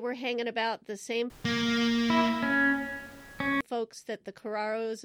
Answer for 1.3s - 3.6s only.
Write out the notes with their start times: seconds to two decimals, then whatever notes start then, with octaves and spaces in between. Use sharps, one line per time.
1.45 A#3
2.10 E4
2.43 C#4
3.40 C#4